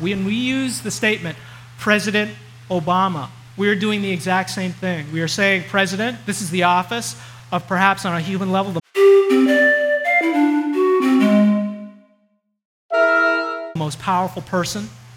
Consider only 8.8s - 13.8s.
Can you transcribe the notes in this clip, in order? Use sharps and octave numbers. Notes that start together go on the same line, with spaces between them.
G4
C4
D5
F5
E4
D4
F#4
C4
G#3
E4 G#4 A#4 E5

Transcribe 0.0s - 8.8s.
When we use the statement, President Obama, we are doing the exact same thing. We are saying, President, this is the office of perhaps on a human level the